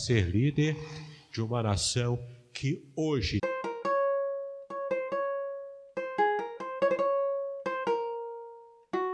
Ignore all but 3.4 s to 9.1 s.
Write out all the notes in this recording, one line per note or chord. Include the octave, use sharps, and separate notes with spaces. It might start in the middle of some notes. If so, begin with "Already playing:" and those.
C5
A#4
C#5
C#5
C5
C#5
C5
G#4
A#4
C5
C#5
C5
C#5
C5
A#4
F#4